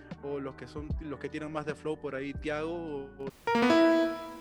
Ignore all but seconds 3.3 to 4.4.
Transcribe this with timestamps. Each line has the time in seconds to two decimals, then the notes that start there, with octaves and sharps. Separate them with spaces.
3.47 A#4
3.55 A#3
3.62 B3
3.70 E4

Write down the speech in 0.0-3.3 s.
o los que son los que tiran más de flow por ahí Tiago, o, o